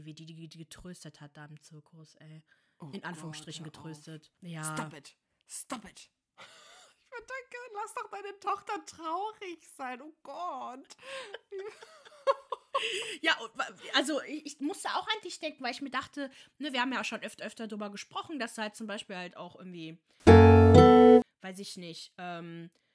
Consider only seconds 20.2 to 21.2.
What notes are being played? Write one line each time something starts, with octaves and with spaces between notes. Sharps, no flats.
F#2 A#3 A4 G#5
B3 A4